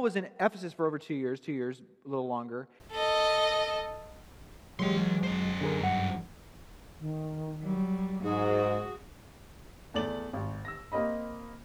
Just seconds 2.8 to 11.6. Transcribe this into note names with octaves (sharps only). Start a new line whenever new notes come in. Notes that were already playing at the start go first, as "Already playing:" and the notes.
A4 D#5
E3 F#3 G#3 G4 C6
F#3 G#3
F#2 C5
D3 G#4 A#4
G2 F#5
D#3
F#3 G3
G#2 D#4 F#4 G#4
E2 A3 D5 F#7
G#1
E6 A#6
A#3 C4 D#5 B5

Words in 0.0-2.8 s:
was in Ephesus for over two years, two years, a little longer,